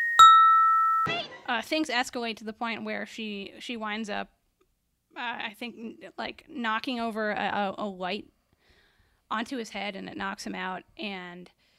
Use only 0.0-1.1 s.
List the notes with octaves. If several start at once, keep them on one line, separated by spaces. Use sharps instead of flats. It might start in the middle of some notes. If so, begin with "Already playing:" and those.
Already playing: A#6
E6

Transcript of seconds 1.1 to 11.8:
me! uh, things escalate to the point where she she winds up uh, i think like knocking over a, a, a light onto his head and it knocks him out and